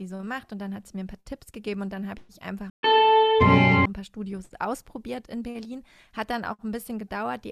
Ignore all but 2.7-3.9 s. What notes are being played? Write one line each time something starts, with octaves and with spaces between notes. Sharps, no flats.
A4
F#2 B2 G3 C#4 C6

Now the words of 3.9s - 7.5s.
ein paar Studios ausprobiert in Berlin. Hat dann auch ein bisschen gedauert. Die